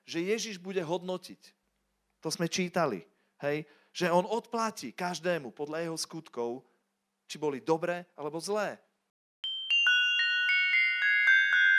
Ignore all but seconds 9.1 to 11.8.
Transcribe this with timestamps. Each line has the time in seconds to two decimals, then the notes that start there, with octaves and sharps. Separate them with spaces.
9.44 G7
9.70 F7
9.87 F#6
10.19 A#6
10.49 C#7
10.73 C7
11.02 G#6
11.27 G6
11.53 F#6